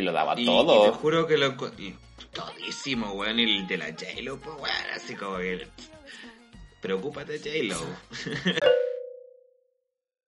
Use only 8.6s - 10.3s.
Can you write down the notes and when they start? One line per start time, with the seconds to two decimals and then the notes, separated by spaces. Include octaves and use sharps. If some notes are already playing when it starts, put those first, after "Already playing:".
8.62 B4 C5 D5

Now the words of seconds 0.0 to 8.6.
Y lo daba y, todo. Y te juro que lo enco- y todísimo, weón. Y el de la J-Lo, pues weón, así como que. Preocúpate, J-Lo.